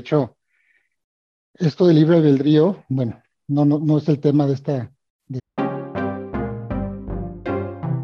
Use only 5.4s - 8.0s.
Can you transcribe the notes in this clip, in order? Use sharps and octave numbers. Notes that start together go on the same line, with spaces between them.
C#3 F3 G#3 C#4 G4
G2 G3 C4 G4
C2 A#2 G#3
G1 G2 G3 C4
G1 G2 F3
G2 G3 C#4 F4 C5
C3 E3